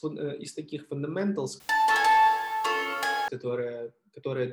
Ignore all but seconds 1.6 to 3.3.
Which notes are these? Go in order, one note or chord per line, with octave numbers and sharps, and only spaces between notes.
A5
C#4 F4 A4 A5
G#5
A5
C#4 F4 A4
G#5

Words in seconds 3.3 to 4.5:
которые, которые